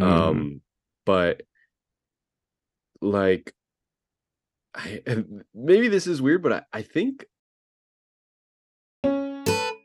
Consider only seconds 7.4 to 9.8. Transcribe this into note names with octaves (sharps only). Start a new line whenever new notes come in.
C#4
A4 B4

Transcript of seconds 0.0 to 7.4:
Um, but like, I, maybe this is weird, but I, I think